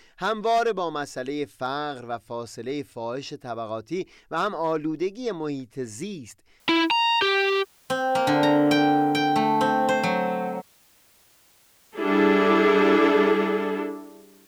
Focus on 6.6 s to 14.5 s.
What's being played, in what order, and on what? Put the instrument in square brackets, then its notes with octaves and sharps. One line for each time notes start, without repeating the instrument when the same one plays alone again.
[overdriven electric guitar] E4
A#5
G4
[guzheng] C4
A#3
D3
A#5
G5
G5
A3
C4
C5
F#3
[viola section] G3 D4 E4 G#4 A4